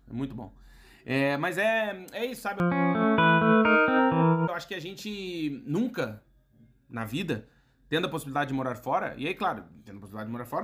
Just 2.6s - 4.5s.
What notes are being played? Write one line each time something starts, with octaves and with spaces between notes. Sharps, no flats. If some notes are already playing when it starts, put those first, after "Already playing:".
Already playing: F3
C#4
A3
E3 B4
A3
D#4 A#4
C4
E3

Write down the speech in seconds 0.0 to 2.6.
É muito bom. É, mas é, é isso, sabe?